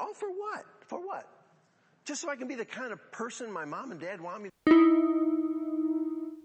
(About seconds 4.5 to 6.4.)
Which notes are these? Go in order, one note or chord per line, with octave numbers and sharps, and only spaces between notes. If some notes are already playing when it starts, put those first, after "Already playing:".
D#4 E4